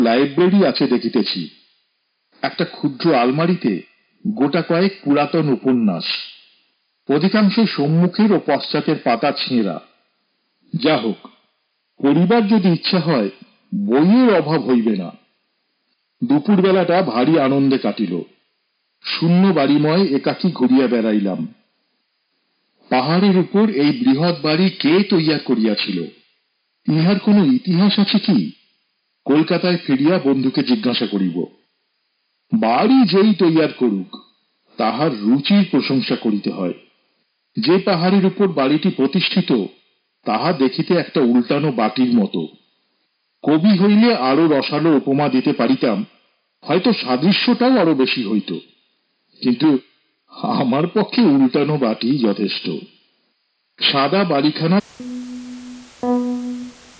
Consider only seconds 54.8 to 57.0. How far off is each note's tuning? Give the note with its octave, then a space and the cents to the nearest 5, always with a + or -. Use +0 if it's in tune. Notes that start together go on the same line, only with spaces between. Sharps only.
B3 +10
B3 -5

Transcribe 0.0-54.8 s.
লাইব্রেরি আছে দেখিতেছি। একটা ক্ষুদ্র আলমারিতে গোটা কয়েক পুরাতন উপন্যাস। অধিকাংশ সম্মুখের ও পশ্চাতের পাতা ছেঁড়া। যা হোক পরিবার যদি ইচ্ছা হয়, বইয়ের অভাব হইবে না। দুপুরবেলাটা ভারী আনন্দে কাটিল। শূন্য বাড়িময় একাকী ঘুরিয়া বেড়াইলাম। পাহাড়ের উপর এই বৃহৎ বাড়ি কে তৈয়ার করিয়াছিল? ইহার কোনো ইতিহাস আছে কি? কলকাতায় ফিরিয়া বন্ধুকে জিজ্ঞাসা করিব। বাড়ি যেই তৈয়ার করুক, তাহার রুচির প্রশংসা করিতে হয়। যে পাহাড়ের উপর বাড়িটি প্রতিষ্ঠিত, তাহা দেখিতে একটা উল্টানো বাটির মতো। কবি হইলে আরও রসালো উপমা দিতে পারিতাম, হয়তো সাদৃশ্যটাও আরও বেশি হইত। কিন্তু আমার পক্ষে উল্টানো বাটি যথেষ্ট। সাদা বাড়িখানা